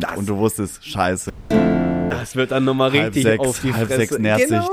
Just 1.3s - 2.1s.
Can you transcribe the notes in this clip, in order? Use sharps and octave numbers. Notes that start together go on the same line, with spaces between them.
F2 D3 A3 E4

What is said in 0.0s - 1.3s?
Das- und du wusstest, scheiße.